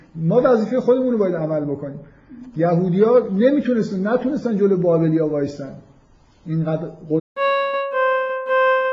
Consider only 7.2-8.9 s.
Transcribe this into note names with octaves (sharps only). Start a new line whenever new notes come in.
C#5
C5
C5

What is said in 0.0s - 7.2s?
ما وظیفه خودمون رو باید عمل بکنیم. یهودیا نمی‌تونستن نتونستن جلو بابلیا وایسن. اینقدر